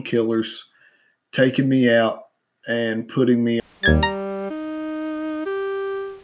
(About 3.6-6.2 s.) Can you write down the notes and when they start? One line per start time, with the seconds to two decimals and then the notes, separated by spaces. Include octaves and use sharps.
3.83 D#2 G3 G#6 A6
4.03 A#5
4.50 D#4
5.46 G4